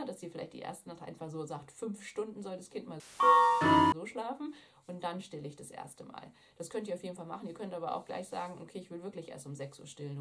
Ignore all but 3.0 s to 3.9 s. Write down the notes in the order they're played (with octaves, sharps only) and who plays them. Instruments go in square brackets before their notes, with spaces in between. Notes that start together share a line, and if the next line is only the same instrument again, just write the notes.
[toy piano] B4 C#6 [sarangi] A#5 [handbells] D6
[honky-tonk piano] F#2 E3 D#4 [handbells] B5 A6